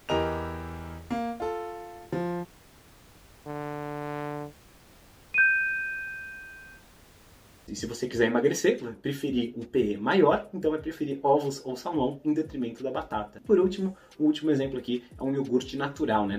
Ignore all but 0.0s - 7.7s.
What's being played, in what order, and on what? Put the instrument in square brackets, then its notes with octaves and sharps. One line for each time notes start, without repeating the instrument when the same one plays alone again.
[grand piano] E2 E3 G4 A#4 D#5 F7
A#3
F4 A4
F3
[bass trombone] D3
[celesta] G6 D#7